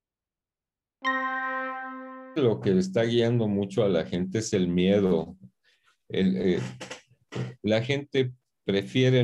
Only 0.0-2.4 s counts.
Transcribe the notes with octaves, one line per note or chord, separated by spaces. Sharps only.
C4 C6 A#6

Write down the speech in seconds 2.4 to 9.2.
lo que está guiando mucho a la gente es el miedo. Eh, la gente prefiere